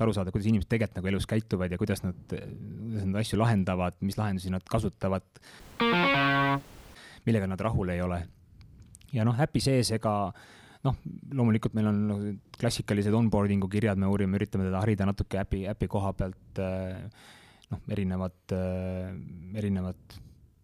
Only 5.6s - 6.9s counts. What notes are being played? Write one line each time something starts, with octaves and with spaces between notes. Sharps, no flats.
A#3
F3
C#4
C#3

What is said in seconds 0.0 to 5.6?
aru saada, kuidas inimesed tegelikult nagu elus käituvad ja kuidas nad, kuidas nad asju lahendavad, mis lahendusi nad kasutavad,